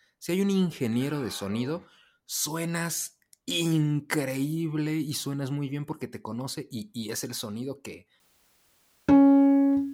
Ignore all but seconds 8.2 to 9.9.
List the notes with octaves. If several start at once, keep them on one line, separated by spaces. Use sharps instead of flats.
C#4